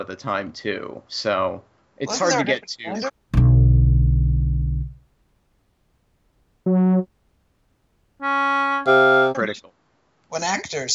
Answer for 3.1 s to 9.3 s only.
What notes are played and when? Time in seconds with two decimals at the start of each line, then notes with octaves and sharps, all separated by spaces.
3.34 B1 D3
6.66 F#3
8.22 C#4
8.86 C3 F5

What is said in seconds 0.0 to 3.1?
of the time too. So it's Wasn't hard to get too standard?